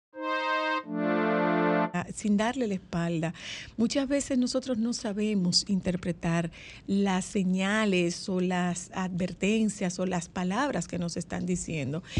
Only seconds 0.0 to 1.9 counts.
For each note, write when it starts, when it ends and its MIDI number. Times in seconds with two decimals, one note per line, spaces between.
0.15 0.78 63
0.15 0.78 72
0.85 1.85 53
0.85 1.85 57
0.85 1.85 62